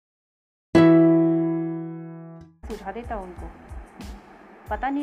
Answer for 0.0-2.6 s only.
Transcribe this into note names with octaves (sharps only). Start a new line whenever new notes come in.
E3 E4 F#4 E5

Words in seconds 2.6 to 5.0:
सुझा देता उनको। पता नहीं